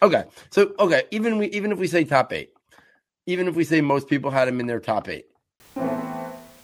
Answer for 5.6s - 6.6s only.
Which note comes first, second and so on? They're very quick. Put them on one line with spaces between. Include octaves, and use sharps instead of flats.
C4 E3 B3 A3